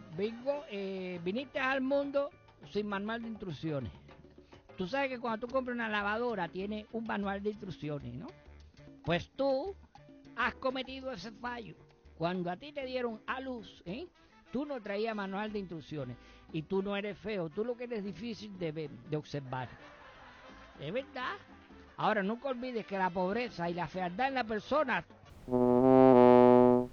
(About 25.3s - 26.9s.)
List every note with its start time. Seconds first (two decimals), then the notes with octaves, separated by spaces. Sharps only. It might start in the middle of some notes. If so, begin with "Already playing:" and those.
25.49 B2
25.81 C3
26.13 B2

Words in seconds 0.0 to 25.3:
Bingo, eh, viniste al mundo sin manual de instrucciones. Tú sabes que cuando tú compras una lavadora tiene un manual de instrucciones, ¿no? Pues tú has cometido ese fallo. Cuando a ti te dieron a luz, ¿eh? tú no traías manual de instrucciones y tú no eres feo, tú lo que eres difícil de ver, de observar. Es verdad. Ahora, nunca olvides que la pobreza y la fealdad en la persona